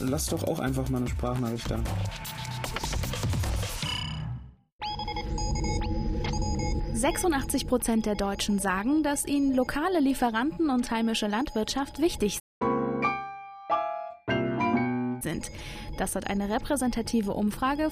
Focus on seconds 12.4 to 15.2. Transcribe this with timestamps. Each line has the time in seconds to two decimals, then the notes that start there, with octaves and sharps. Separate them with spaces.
12.61 C#2 A#3 C4 B5 C#6
13.02 G5 D6 C#7 D7
13.70 E5 F5 G#5 D6
14.28 C2 A#2 E5 G6 C7 F7
14.58 G2 A#2 F5 B5 D7
14.73 B2 G5 C#7